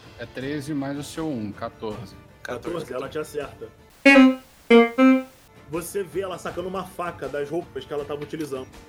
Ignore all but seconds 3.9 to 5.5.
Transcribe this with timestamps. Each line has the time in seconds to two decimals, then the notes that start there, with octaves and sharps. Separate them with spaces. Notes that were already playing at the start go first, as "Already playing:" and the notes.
4.06 C#4
4.15 C4
4.70 A#3
4.98 C4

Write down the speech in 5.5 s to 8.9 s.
Você vê ela sacando uma faca das roupas que ela estava utilizando